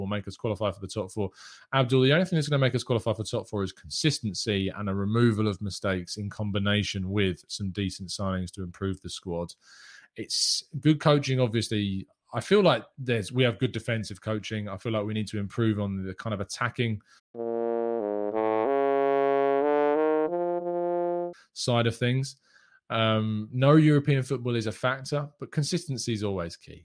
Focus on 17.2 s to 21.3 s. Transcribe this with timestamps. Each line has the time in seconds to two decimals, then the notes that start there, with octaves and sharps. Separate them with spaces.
17.35 A#2
18.00 G#2
18.32 A2
18.66 C#3
19.62 D3
19.95 D#3
20.28 F3
20.60 F3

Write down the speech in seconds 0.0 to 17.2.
will make us qualify for the top four? Abdul, the only thing that's going to make us qualify for top four is consistency and a removal of mistakes in combination with some decent signings to improve the squad. It's good coaching, obviously. I feel like there's we have good defensive coaching. I feel like we need to improve on the kind of attacking